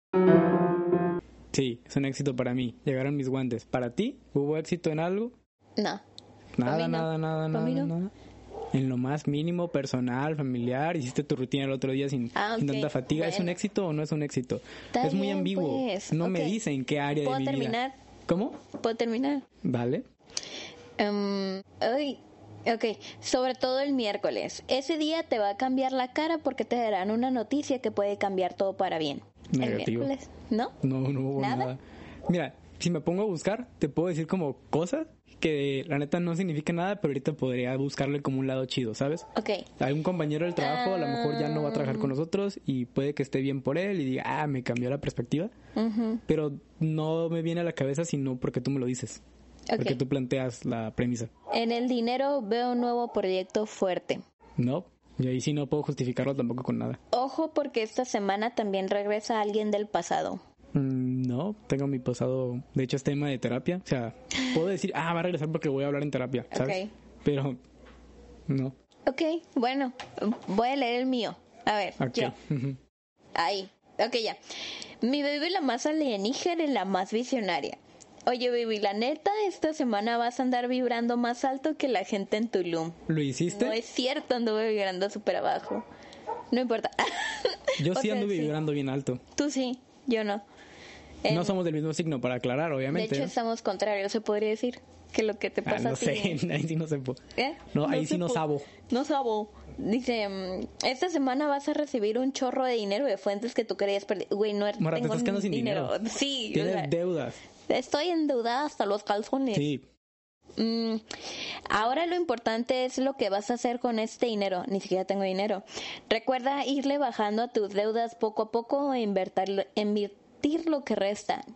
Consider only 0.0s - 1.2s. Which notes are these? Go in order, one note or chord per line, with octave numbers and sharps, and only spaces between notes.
F#3
E3
F3
F3
F3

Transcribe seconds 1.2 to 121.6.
Sí, es un éxito para mí. Llegaron mis guantes. ¿Para ti? ¿Hubo éxito en algo? No. Nada, no. nada, nada, nada, no. nada. En lo más mínimo, personal, familiar, hiciste tu rutina el otro día sin, Ah, tanta fatiga. ¿Es un éxito o no es un éxito? Está es muy bien, ambiguo. pues. No me dice en qué área de ¿Puedo mi terminar? vida. ¿Cómo? ¿Puedo terminar? Vale. Ay, ok, sobre todo el miércoles. Ese día te va a cambiar la cara porque te darán una noticia que puede cambiar todo para bien. Negativo. El miércoles, ¿no? No, no hubo ¿Nada? nada. Mira, si me pongo a buscar, te puedo decir como cosas que la neta no significa nada, pero ahorita podría buscarle como un lado chido, ¿sabes? Ok, Hay un compañero del trabajo, a lo mejor ya no va a trabajar Ah. con nosotros y puede que esté bien por él y diga, ah, me cambió la perspectiva. Pero no me viene a la cabeza sino porque tú me lo dices. Ok. Porque tú planteas la premisa. en el dinero veo un nuevo proyecto fuerte. No, y ahí sí no puedo justificarlo tampoco con nada. Ojo porque esta semana también regresa alguien del pasado. Mm, No, tengo mi pasado, de hecho es tema de terapia. O sea, puedo decir, ah, va a regresar porque voy a hablar en terapia, ¿sabes? Pero, no. Ok, bueno, voy a leer el mío. A ver, Ok. yo. Ujú. Ahí. Ok, ya. Mi baby la más alienígena y la más visionaria. Oye, baby, la neta, esta semana vas a andar vibrando más alto que la gente en Tulum. ¿Lo hiciste? No es cierto, anduve vibrando súper abajo. No importa. Yo sí sea, ando vibrando bien alto. Tú sí, yo no. No somos del mismo signo, para aclarar, De obviamente. hecho, ¿no? estamos contrarios, se podría decir. Que lo que te Ah, pasa no a ti. sé, ahí sí no sé. ¿Eh? No, ahí sí se no sabo. No sabo. Dice, mm, esta semana vas a recibir un chorro de dinero de fuentes que tú querías perder. Güey, no Morra, te tengo estás quedando sin dinero. Sí, o Tienes sea, deudas. Estoy endeudada hasta los calzones. Sí. Mm, ahora lo importante es lo que vas a hacer con este dinero. Ni siquiera tengo dinero. Recuerda irle bajando a tus deudas poco a poco e invertir, invertir lo que resta.